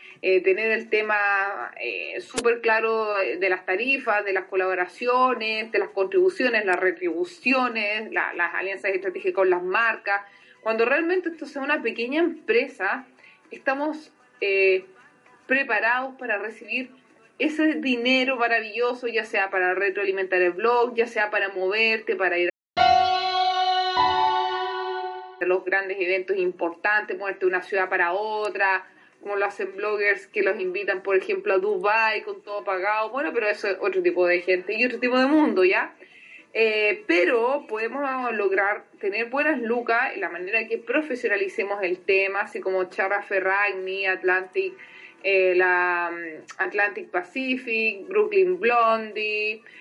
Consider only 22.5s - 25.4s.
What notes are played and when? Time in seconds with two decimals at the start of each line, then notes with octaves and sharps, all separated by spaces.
22.77 F#4 F5 F#5
23.97 A5 B5